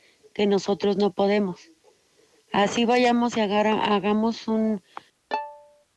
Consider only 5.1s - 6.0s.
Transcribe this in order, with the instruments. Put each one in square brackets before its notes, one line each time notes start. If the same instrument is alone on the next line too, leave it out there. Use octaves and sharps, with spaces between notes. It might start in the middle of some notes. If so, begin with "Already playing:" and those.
[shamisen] D5 A5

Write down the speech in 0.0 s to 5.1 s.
que nosotros no podemos. Así vayamos y hagamos un